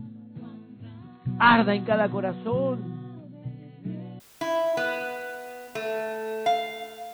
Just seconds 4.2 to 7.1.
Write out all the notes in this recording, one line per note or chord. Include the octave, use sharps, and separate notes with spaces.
E4
B3
A3
F5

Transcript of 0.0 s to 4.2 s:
arda en cada corazón